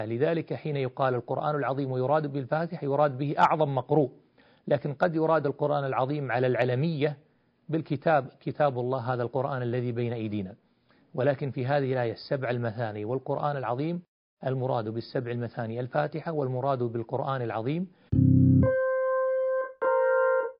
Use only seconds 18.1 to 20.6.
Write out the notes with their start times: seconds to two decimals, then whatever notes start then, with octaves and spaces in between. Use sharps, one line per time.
18.12 E2 G2 C3
18.63 C5
19.82 A#4 C5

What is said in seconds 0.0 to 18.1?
لذلك حين يقال القرآن العظيم ويراد بالفاتحة يراد به أعظم مقروء. لكن قد يراد القرآن العظيم على العلمية بالكتاب كتاب الله هذا القرآن الذي بين أيدينا. ولكن في هذه الآية السبع المثاني والقرآن العظيم المراد بالسبع المثاني الفاتحة والمراد بالقرآن العظيم